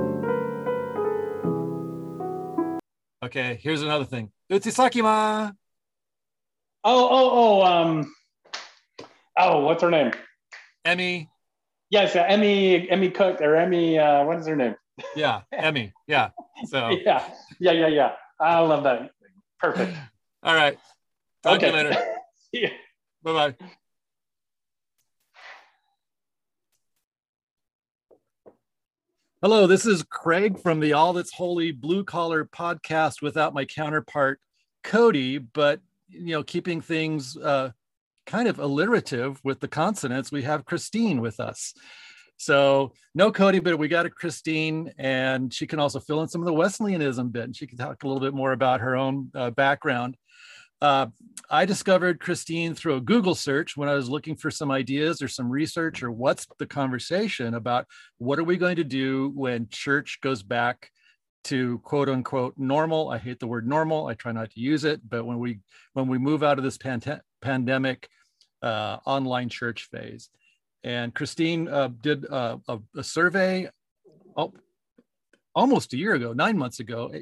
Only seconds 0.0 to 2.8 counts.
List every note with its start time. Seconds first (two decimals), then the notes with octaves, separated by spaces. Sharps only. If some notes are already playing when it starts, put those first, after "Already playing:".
Already playing: G2 D3 F#3 A3 C#4 C5
0.23 A#4
0.28 B4
0.66 B4
0.96 G#4
1.04 A4
1.43 C3 E3 G3 G#4
2.20 F#4
2.58 E4